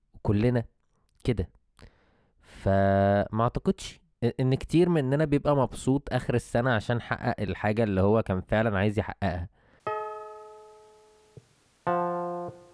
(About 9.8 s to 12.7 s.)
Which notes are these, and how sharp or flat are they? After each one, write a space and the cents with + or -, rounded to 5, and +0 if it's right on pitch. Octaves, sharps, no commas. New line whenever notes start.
A4 -45 D#5 +30
F3 +0 F#5 +0 A5 +0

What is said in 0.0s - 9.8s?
كلنا كده. فما أعتقدش إن كتير مننا بيبقى مبسوط آخر السنة عشان حقق الحاجة اللي هو كان فعلا عايز يحققها.